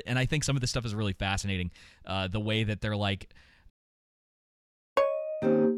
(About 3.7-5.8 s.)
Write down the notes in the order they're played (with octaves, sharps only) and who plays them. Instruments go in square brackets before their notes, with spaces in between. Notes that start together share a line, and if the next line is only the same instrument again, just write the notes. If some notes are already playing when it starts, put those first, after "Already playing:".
[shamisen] C#5 [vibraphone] D#5
[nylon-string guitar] D#3 C4 C#4 [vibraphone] A#3 G4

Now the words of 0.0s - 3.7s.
And I think some of this stuff is really fascinating. Uh, the way that they're like,